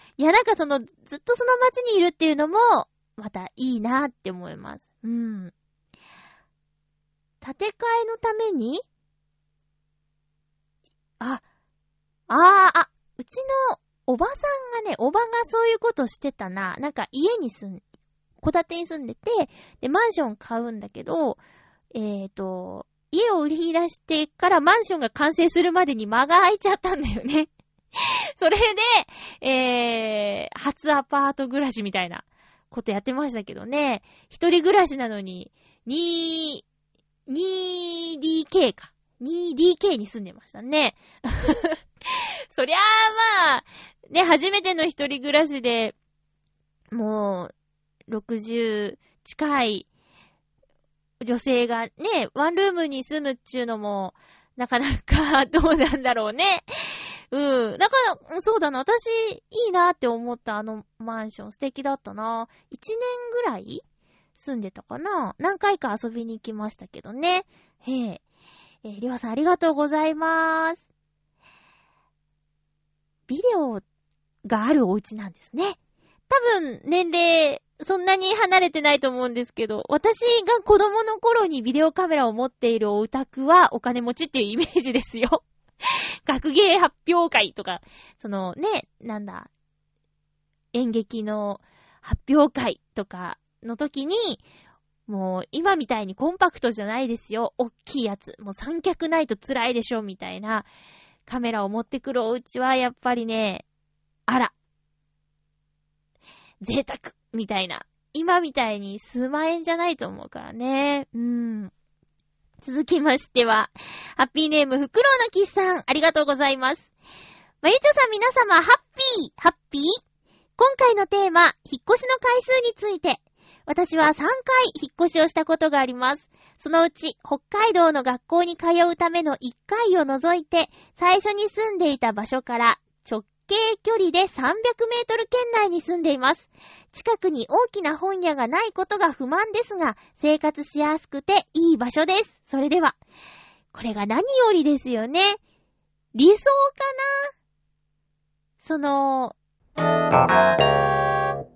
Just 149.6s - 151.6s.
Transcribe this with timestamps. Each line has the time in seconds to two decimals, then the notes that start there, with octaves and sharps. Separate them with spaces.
149.78 E2 D4 A4 D#5
150.11 B1 F2 C3 E6
150.29 F#2 F#3 F#4 C5 E5 F5 G#5 A#5
150.59 C#2 G4 C#5 A#5